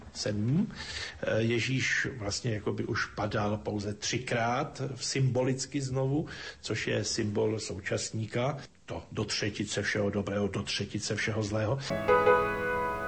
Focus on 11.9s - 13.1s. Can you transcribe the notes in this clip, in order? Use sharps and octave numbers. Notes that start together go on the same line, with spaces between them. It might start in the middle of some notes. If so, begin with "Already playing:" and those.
Already playing: G#2 E3 G#3 C#4 C#5 E5
G#4 B4
G#4 B4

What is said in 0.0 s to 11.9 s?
sedm. Eh, Ježíš vlastně jako by už padal pouze třikrát symbolicky znovu, což je symbol současníka to do třetice všeho dobrého, do třetice všeho zlého.